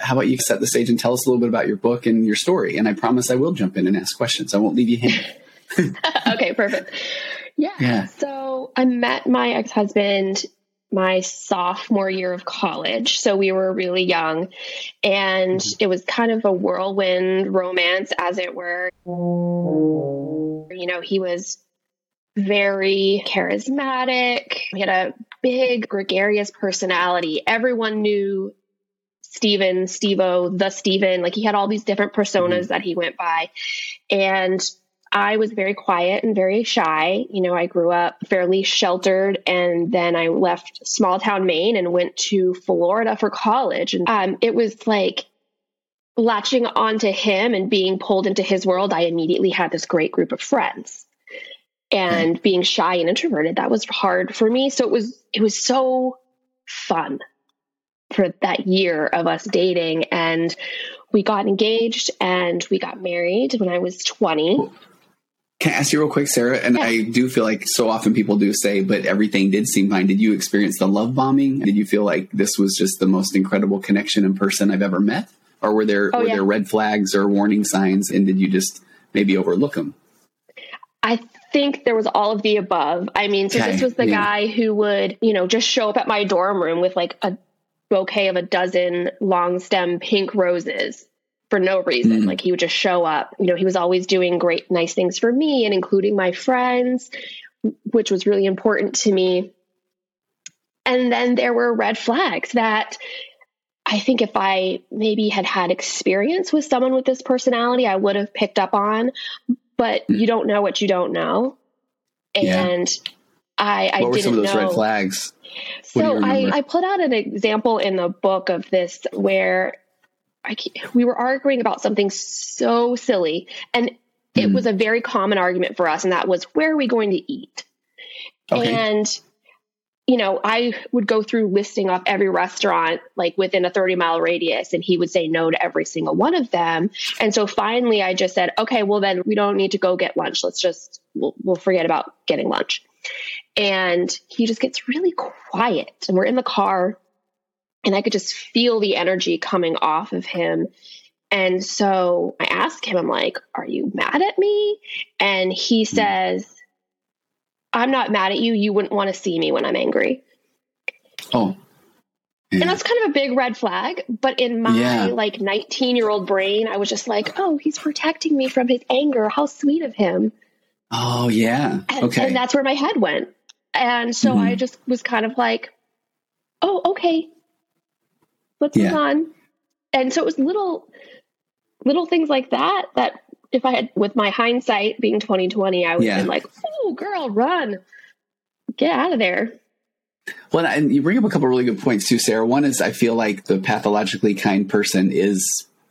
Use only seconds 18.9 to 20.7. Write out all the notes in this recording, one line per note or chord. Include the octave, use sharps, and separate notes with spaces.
F3
D#3
C#3
D#3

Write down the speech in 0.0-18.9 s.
How about you set the stage and tell us a little bit about your book and your story? And I promise I will jump in and ask questions. I won't leave you hanging. okay, perfect. Yeah. yeah. So I met my ex husband my sophomore year of college. So we were really young. And mm-hmm. it was kind of a whirlwind romance, as it were.